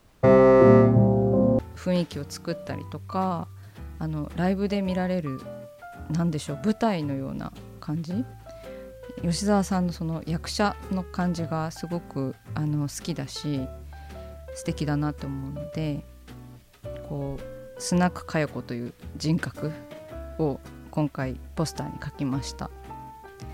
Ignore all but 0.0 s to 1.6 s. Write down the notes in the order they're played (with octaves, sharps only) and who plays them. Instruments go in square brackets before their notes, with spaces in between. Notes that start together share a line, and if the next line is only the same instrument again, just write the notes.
[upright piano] C2 [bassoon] C3
[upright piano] A#2 G3 C4
C2
A#2 G3 C4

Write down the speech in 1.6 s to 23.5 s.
雰囲気を作ったりとかあのライブで見られる何でしょう舞台のような感じ吉沢さんのその役者の感じがすごくあの好きだし素敵だなと思うのでこうスナック佳代子という人格を今回ポスターに書きました。